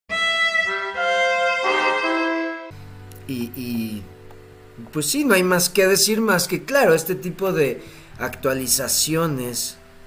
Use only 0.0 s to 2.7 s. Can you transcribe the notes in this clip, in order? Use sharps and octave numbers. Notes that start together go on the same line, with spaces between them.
E5
G3
C5 F5
D#4 G4 G#4
E4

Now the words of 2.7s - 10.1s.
Y, pues sí, no hay más que decir más que claro, este tipo de actualizaciones,